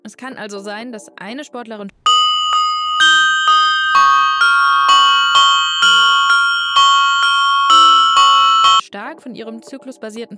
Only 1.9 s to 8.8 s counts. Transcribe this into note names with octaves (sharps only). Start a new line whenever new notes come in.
D#6 F#7
D#6
G6 G7
D#6
C#6
F6
C#6 F#7
C#6 G7
F6 F#7
F6
C#6 G7
F6
E6 F#7
C#6 F#7
C#6 G7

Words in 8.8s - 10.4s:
stark von ihrem zyklusbasierten